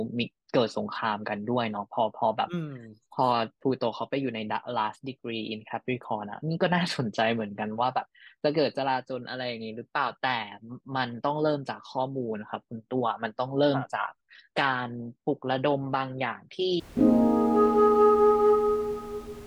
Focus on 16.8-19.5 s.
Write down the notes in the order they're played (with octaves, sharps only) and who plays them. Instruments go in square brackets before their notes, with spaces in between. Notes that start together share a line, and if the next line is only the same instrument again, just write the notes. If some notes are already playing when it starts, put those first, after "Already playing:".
[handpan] A#3 C4 D#4 [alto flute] G#4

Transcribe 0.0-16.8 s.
มีเกิดสงครามกันด้วยเนาะพอพอแบบอืมพอพลูโตเขาไปอยู่ใน last degree in Capricorn อะนี่ก็น่าสนใจเหมือนกันว่าแบบ จะเกิดจลาจลอะไรอย่างนี้หรือเปล่าแต่มันต้องเริ่มจากข้อมูลนะครับคุณตัวมันต้องเริ่ครับมจากการปลุกระดมบางอย่างที่